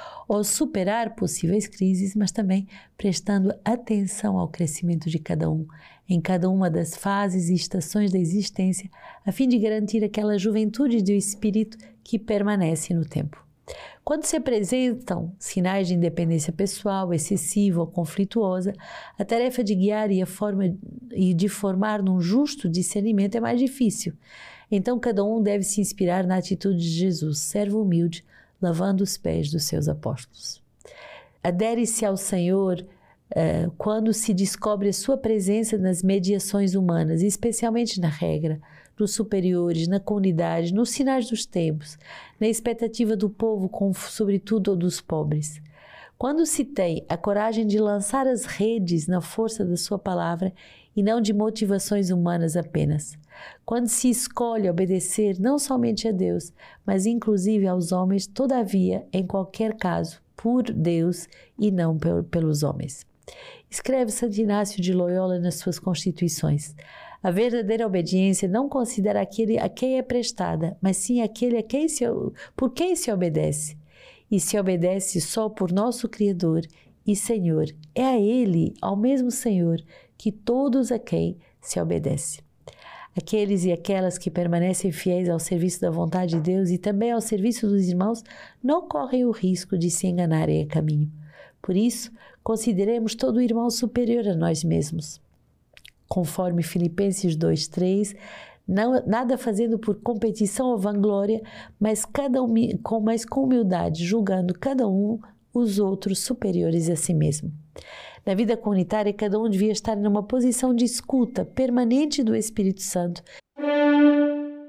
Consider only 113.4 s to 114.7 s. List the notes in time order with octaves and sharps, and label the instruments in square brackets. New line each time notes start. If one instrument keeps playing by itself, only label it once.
[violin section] D4